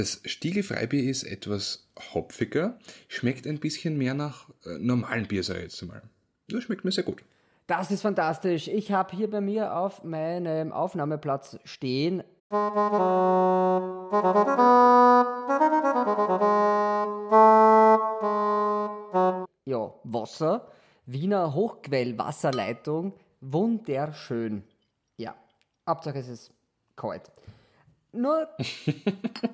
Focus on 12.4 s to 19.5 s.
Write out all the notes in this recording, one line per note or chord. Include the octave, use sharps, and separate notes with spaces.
G#3
G#3
G#3
F#3
G#3
F#3
G#3
C#4
B3
C#4
D#4
D#4
C#4
B3
G#3
G#3
F#3
G#3
A3
G#3
F#3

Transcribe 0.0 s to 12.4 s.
das Stiegelfreibier ist etwas hopfiger, schmeckt ein bisschen mehr nach äh, normalen Bier, sag ich jetzt mal. Das schmeckt mir sehr gut. Das ist fantastisch. Ich habe hier bei mir auf meinem Aufnahmeplatz stehen,